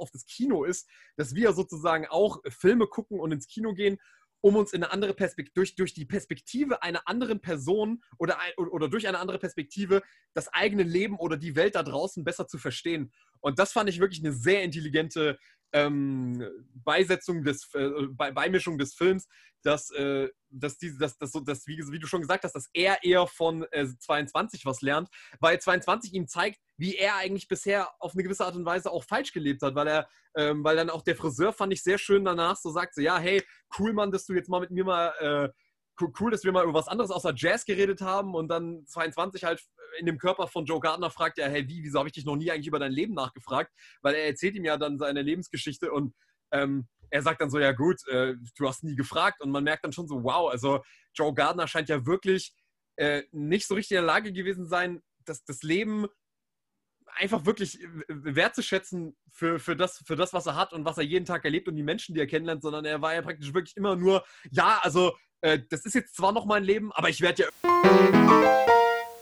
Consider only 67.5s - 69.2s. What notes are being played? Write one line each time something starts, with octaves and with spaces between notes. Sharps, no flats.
F4 C6
F#3 G3 F#4 G4 B4
E3 G#3 B3
D#4 A4 B5 C#6 D6
C5 E5 G5
A#4 F5 A#5